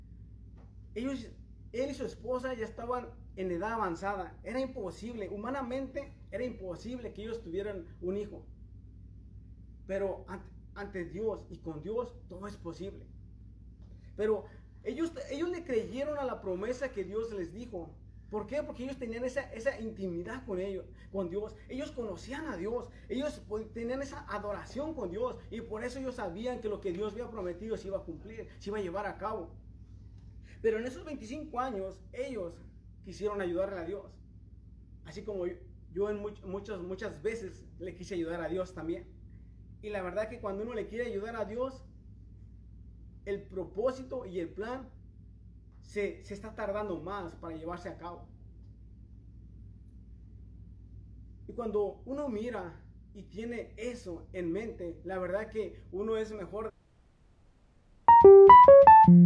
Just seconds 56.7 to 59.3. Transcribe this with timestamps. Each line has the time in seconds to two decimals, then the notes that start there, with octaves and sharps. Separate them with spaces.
58.08 A#5
58.25 G4
58.49 B5
58.68 C#5
58.87 A5
59.08 F3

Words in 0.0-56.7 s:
Ellos, él y su esposa ya estaban en edad avanzada. Era imposible, humanamente era imposible que ellos tuvieran un hijo. Pero ante, Dios y con Dios todo es posible. Pero ellos, ellos le creyeron a la promesa que Dios les dijo. ¿Por qué? Porque ellos tenían esa, esa intimidad con ellos, con Dios. Ellos conocían a Dios. Ellos tenían esa adoración con Dios. Y por eso ellos sabían que lo que Dios había prometido se iba a cumplir, se iba a llevar a cabo. Pero en esos 25 años, ellos quisieron ayudarle a Dios. Así como yo, en muchas, muchas veces le quise ayudar a Dios también. Y la verdad que cuando uno le quiere ayudar a Dios, el propósito y el plan se, está tardando más para llevarse a cabo. Y cuando uno mira y tiene eso en mente, la verdad que uno es mejor